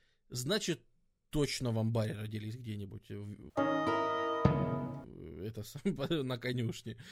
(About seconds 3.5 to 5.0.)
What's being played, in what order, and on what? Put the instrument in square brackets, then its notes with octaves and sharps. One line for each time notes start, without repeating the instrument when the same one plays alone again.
[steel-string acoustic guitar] D#3 [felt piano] C#4 [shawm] D#5
[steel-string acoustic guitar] E4 A#4
[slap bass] C#3 B3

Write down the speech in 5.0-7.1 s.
это, на конюшне.